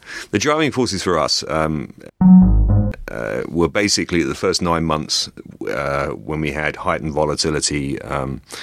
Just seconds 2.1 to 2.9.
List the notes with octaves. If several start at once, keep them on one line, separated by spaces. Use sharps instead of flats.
F#3
G#1
G1 G#2